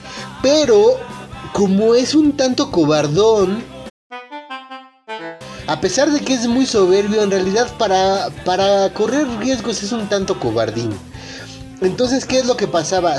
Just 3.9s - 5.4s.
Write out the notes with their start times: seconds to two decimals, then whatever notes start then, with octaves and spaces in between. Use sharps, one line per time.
4.12 B3
4.31 D4
4.50 C4
4.70 C4
5.09 A3
5.19 E3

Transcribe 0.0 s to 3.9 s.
Pero, como es un tanto cobardón,